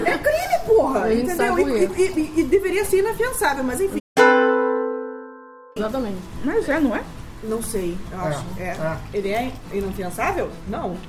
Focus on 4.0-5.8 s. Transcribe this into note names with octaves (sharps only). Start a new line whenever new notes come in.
C4 A4 B4